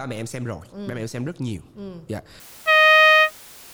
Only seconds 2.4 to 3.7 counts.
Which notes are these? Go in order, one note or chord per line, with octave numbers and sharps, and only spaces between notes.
D#5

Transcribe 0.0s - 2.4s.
Ba mẹ em xem rồi. Ba mẹ em xem rất nhiều. Dạ.